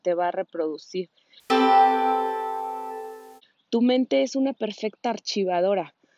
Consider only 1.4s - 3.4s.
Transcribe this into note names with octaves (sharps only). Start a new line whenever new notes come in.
C4 G4 A4 B4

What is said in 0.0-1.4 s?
te va a reproducir.